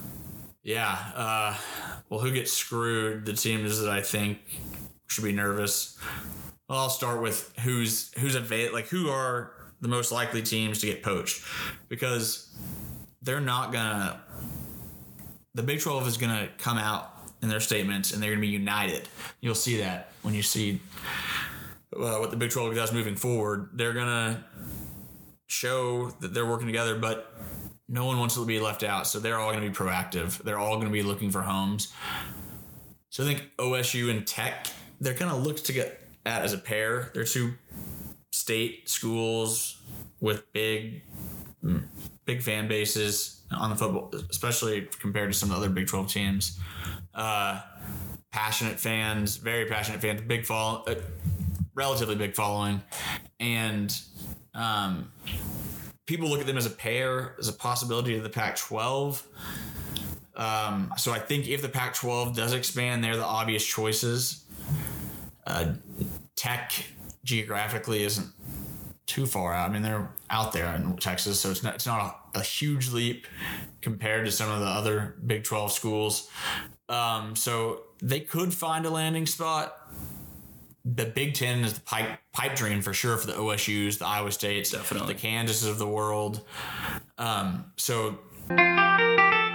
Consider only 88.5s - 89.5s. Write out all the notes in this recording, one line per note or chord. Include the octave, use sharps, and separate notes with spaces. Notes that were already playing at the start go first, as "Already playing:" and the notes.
Already playing: F3 C4
F4
G4
A#4
G4
A4